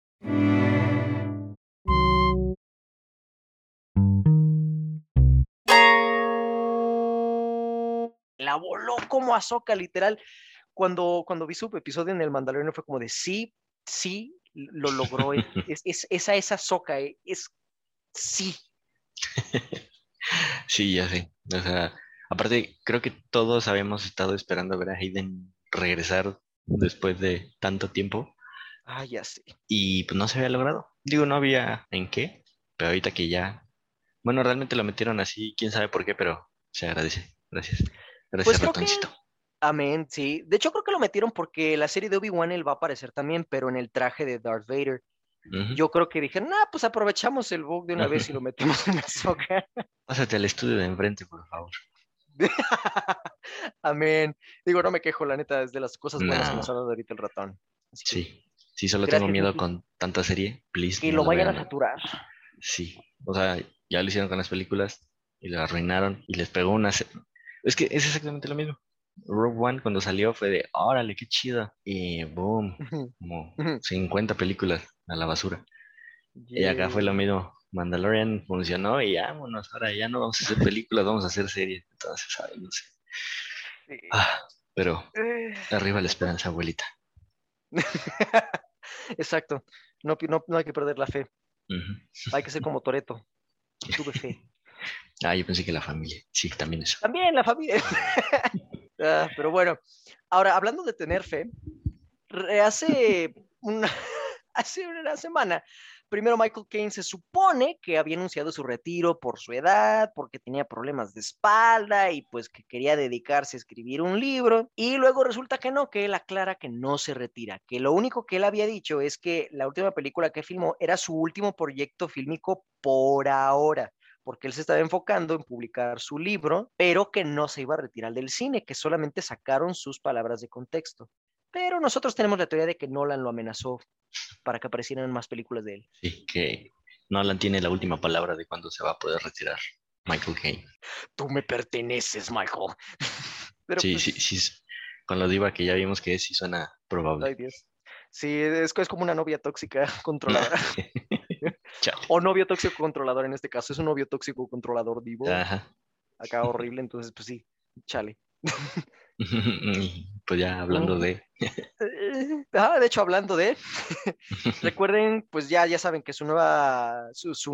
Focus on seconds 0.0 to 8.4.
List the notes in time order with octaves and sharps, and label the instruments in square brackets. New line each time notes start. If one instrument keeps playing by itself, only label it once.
[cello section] G#2 B2 D4 E4
[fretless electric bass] C2 D#3 [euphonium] F#3 [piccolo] C6
[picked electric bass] G2
D#3
C2
[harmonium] A#3 [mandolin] G#4 C#5 A#5